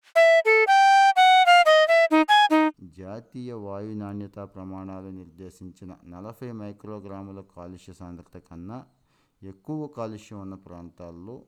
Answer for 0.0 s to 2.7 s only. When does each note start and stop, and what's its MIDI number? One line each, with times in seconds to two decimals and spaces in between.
0.16 0.39 76
0.45 0.64 69
0.67 1.10 79
1.16 1.45 78
1.46 1.62 77
1.66 1.86 75
1.88 2.05 76
2.11 2.22 63
2.29 2.45 80
2.50 2.67 63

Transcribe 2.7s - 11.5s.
జాతీయ వాయు నాణ్యత ప్రమాణాలు నిర్దేశించిన నలభై మైక్రోగ్రాముల కాలుష్య సాంద్రత కన్నా ఎక్కువ కాలుష్యం ఉన్న ప్రాంతాల్లో